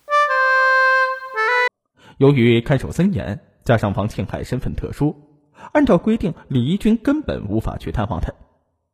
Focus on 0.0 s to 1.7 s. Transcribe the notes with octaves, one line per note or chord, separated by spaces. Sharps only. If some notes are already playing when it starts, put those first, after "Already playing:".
D5
C5
A4
B4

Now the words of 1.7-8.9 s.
由于看守森严，加上王庆海身份特殊，按照规定，李义军根本无法去探望他。